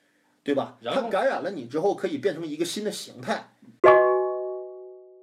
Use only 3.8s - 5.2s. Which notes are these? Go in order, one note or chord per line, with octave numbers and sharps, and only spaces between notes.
F#4 B4 D#5 G#5 C#6